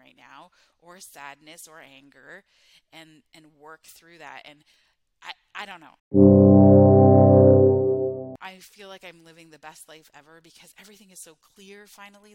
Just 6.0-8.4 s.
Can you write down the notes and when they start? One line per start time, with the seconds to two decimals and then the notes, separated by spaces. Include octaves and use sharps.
6.14 G2 C3